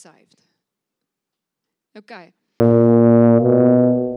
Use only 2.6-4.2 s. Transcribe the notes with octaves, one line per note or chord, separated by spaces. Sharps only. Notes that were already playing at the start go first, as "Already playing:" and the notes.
Already playing: A#2
B2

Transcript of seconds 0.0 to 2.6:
saved. Okay,